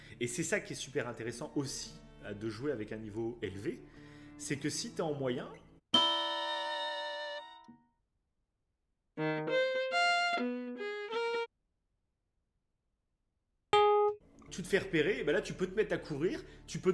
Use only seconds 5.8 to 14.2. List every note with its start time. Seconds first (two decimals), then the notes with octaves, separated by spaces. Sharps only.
5.94 E4 D5 F#5 A#5 G7
9.18 D#3
9.49 C5
9.93 F5
10.40 B3
10.78 G#4
11.11 A#4
13.73 G#4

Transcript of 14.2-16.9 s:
tu te fais repérer, et ben là tu peux te mettre à courir, tu peux